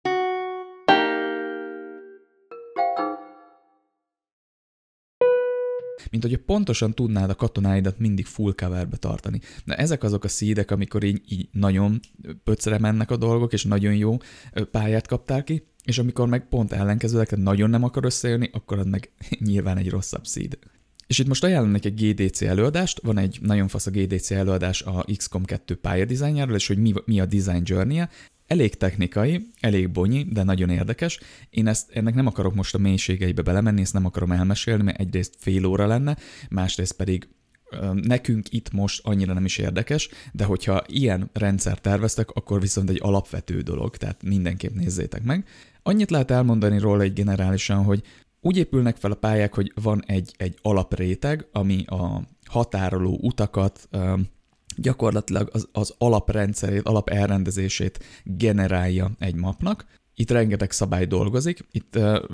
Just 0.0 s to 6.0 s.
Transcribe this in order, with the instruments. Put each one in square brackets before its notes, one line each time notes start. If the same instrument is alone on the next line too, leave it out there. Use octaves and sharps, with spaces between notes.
[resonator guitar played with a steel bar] F#4
[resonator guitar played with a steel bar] A#3 D#4 [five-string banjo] G4
[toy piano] A#4
G4 C5 F5 G5
D#4 G#4 B4 C5 G5 E6
[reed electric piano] B4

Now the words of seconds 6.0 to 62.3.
mint hogyha pontosan tudnád a katonáidat mindig full coverbe tartani. Na ezek azok a szídek, amikor így, így nagyon pöcre mennek a dolgok, és nagyon jó pályát kaptál ki, és amikor meg pont ellenkezőleg, nagyon nem akar összejönni, akkor az meg nyilván egy rosszabb szíd. És itt most ajánlanak egy GDC előadást, van egy nagyon fasz a GDC előadás a XCOM 2 pályadizájnjáról, és hogy mi, mi a design journey. Elég technikai, elég bonyi, de nagyon érdekes. Én ezt, ennek nem akarok most a mélységeibe belemenni, ezt nem akarom elmesélni, mert egyrészt fél óra lenne, másrészt pedig nekünk itt most annyira nem is érdekes, de hogyha ilyen rendszer terveztek, akkor viszont egy alapvető dolog, tehát mindenképp nézzétek meg. Annyit lehet elmondani róla egy generálisan, hogy úgy épülnek fel a pályák, hogy van egy, egy alapréteg, ami a határoló utakat, gyakorlatilag az, az alaprendszerét, alapelrendezését generálja egy mapnak. Itt rengeteg szabály dolgozik. Itt